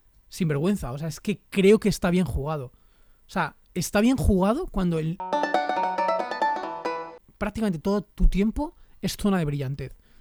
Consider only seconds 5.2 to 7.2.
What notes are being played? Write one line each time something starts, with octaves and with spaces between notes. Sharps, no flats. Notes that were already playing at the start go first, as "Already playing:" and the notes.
Already playing: F#3
D4
A5
D4 F#5
F#5
F#3
F#5
F#3 D5
E5
B3 F#5
A5
D4 A5
F#4
E3
E3 B4